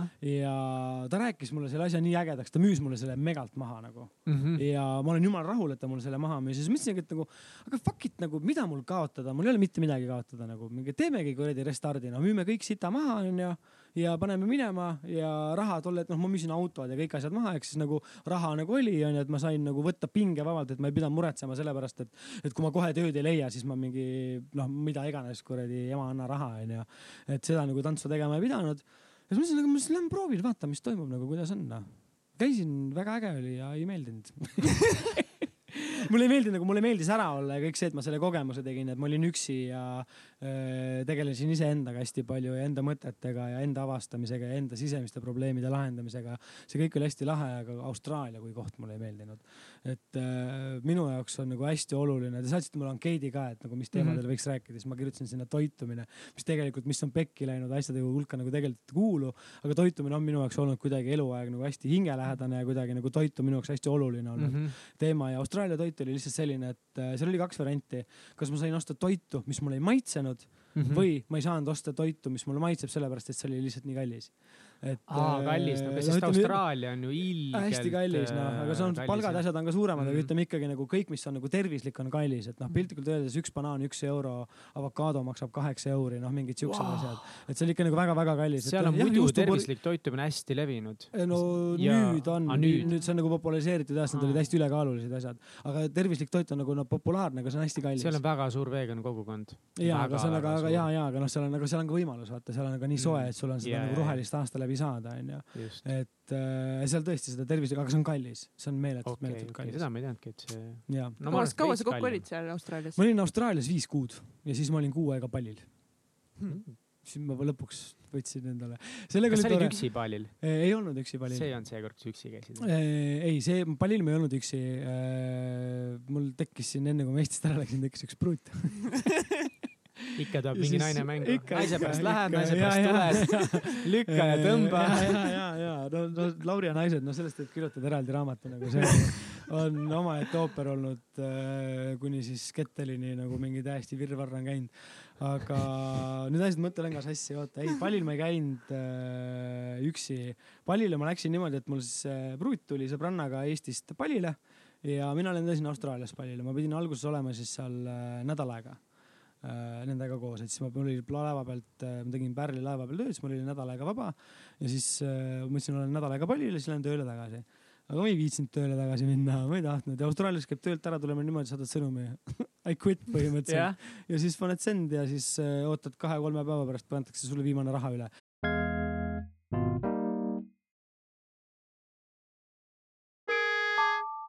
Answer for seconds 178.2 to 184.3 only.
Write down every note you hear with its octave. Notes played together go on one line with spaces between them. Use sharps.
E2 G#3 F5 G#6
G#1 B2 F4
G3 A#3 D#4
G#4 A#4 D7
A5 D6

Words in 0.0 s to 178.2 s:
ja ta rääkis mulle selle asja nii ägedaks, ta müüs mulle selle megalt maha nagu mm. -hmm. ja ma olen jumala rahul, et ta mulle selle maha müüs ja siis mõtlesingi, et nagu, aga fuck it nagu, mida mul kaotada, mul ei ole mitte midagi kaotada nagu, teemegi kuradi restardi, no müüme kõik sita maha, onju ja paneme minema ja raha tol hetkel, noh, ma müüsin autod ja kõik asjad maha, ehk siis nagu raha nagu oli, onju, et ma sain nagu võtta pinge vabalt, et ma ei pidanud muretsema sellepärast, et, et kui ma kohe tööd ei leia, siis ma mingi noh, mida iganes kuradi ema anna raha, onju. et seda nagu tantsu tegema ei pidanud. ja siis mõtlesin, aga ma siis lähen proovin, vaatan, mis toimub nagu, kuidas on noh. käisin, väga äge oli ja ei meeldinud mulle ei meeldi nagu, mulle meeldis ära olla ja kõik see, et ma selle kogemuse tegin, et ma olin üksi ja äh, tegelesin iseendaga hästi palju ja enda mõtetega ja enda avastamisega ja enda sisemiste probleemide lahendamisega. see kõik oli hästi lahe, aga Austraalia kui koht mulle ei meeldinud. et äh, minu jaoks on nagu hästi oluline, te saatsite mulle ankeedi ka, et nagu mis teemadel mm -hmm. võiks rääkida, siis ma kirjutasin sinna toitumine, mis tegelikult, mis on pekki läinud asjade hulka nagu tegelikult ei kuulu, aga toitumine on minu jaoks olnud kuidagi eluaeg nagu hästi hingelähedane ja kuidagi nagu toit on minu jaoks hästi oluline olnud mm -hmm. teema ja Austraalia toit oli lihtsalt selline, et äh, seal oli kaks varianti. kas ma sain osta toitu, mis mulle ei maitsenud mm -hmm. või ma ei saanud osta toitu, mis mulle maitseb, sellepärast et see oli lihtsalt nii kallis et. aa, kallis, no sest no, Austraalia on ju ilgelt. hästi kallis, noh, aga see on, palgad ja asjad on ka suuremad mm, -hmm. aga ütleme ikkagi nagu kõik, mis on nagu tervislik, on kallis, et noh, mhm. piltlikult öeldes üks banaan, üks euro, avokaado maksab kaheksa euri, noh, mingid siuksed wow. asjad. et see on ikka nagu väga-väga kallis. seal on muidu jah, tervislik toitumine hästi levinud. no ja... nüüd on, nüüd. nüüd see on nagu populariseeritud jah, need olid hästi ülekaalulised asjad, aga tervislik toit on nagu no populaarne, aga see on hästi kallis. seal on väga suur vegan kogukond. ja, aga see on aga, aga ja, ja, aga noh, seal on, aga seal on ka võimalus, vaata, seal on aga nii soe, et sul on seda yeah, nagu rohelist aasta läbi saada, onju et äh, seal tõesti seda tervisega, aga see on kallis, see on meeletult okay,, meeletult kallis okay,. seda ma ei teadnudki, et see. no, kaua, kaua sa kokku olid seal Austraalias? ma olin Austraalias viis kuud ja siis ma olin kuu aega pallil hmm.. siis ma lõpuks võtsin endale. kas sa olid üksi pallil? ei olnud üksi pallil. see ei olnud see kord, kui sa üksi käisid? ei, see pallil ma ei olnud üksi. mul tekkis siin enne, kui ma Eestist ära läksin, tekkis üks pruut ikka tuleb mingi naine mängu. naise pärast lähed, naise pärast tuled, lükka ja tõmba. ja, ja, ja no, no Lauri ja naised, no sellest võib kirjutada eraldi raamatu nagu see on omaette ooper olnud äh, kuni siis Kettelini nagu mingi täiesti virvarr on käinud. aga nüüd ajasid mõtte lenga sassi, oota, ei pallil ma ei käinud äh, üksi. pallile ma läksin niimoodi, et mul siis äh, pruut tuli sõbrannaga Eestist pallile ja mina lendasin Austraalias pallile, ma pidin alguses olema siis seal äh, nädal aega nendega koos, et siis ma, mul oli laeva pealt, äh, ma tegin Pärli laeva peal tööd, siis mul oli nädal aega vaba ja siis äh, mõtlesin, olen nädal aega pallil ja siis lähen tööle tagasi. aga ma ei viitsinud tööle tagasi minna, ma ei tahtnud ja Austraalias käib töölt ära tulema niimoodi, saadad sõnumi I quit põhimõtteliselt yeah. ja siis paned send ja siis ootad kahe-kolme päeva pärast pannakse sulle viimane raha üle.